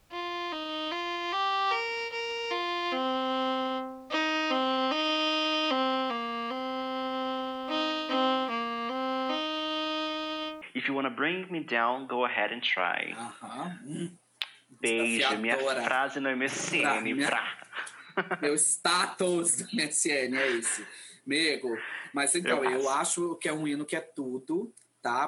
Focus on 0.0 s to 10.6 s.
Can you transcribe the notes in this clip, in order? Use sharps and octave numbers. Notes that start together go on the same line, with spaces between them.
F4
D#4
F4
G4
A#4
A#4
F4
C4
D#4
C4
D#4
C4
A#3
C4
D#4
C4
A#3
C4
D#4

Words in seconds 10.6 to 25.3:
If you wanna bring me down, go ahead and try. Aham. Hum. Beijo, minha frase no MSN. Pra minha- Pra. Meu status do MSN é esse. Amigo, mas então, Eu eu, acho que é um hino que é tudo, tá?